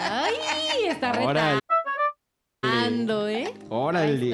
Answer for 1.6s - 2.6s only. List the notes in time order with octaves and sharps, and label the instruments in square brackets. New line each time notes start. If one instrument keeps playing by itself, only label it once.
[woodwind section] E5
C#5
D5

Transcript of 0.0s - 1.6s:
Ay, está Órale.